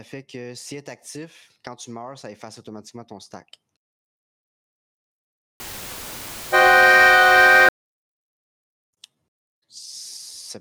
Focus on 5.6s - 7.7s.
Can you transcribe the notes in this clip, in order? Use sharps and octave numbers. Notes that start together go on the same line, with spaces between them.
F#4 C5 D#5 G5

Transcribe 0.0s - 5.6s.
fait que si est actif, quand tu meurs, ça efface automatiquement ton stack.